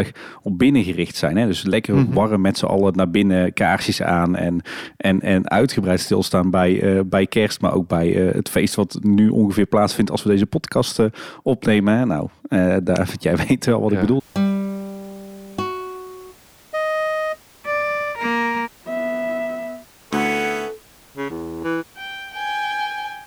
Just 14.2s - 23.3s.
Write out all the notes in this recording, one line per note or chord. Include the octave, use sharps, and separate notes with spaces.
G3
F#4
D#5
D5
A#3 A#4
B3 E5
D2 B3 C#4 E4 A4 F#5
C#3
E2
E3
G5
G5 G#5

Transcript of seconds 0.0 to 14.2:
erg op binnen gericht zijn. Hè. Dus lekker mm -hmm. warm met z'n allen naar binnen, kaarsjes aan en, en, en uitgebreid stilstaan bij, uh, bij kerst, maar ook bij het feest wat nu ongeveer plaatsvindt als we deze podcast opnemen. Hè. Nou, daar vind jij weet wel wat ja. ik bedoel.